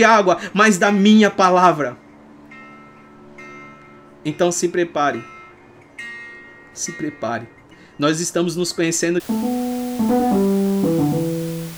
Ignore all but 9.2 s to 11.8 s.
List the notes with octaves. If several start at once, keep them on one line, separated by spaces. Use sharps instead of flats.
A3
B3
A3
B3
B3
G3
E3
D3
E3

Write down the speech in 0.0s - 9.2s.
água, mas da minha palavra. Então se prepare. Se prepare. Nós estamos nos conhecendo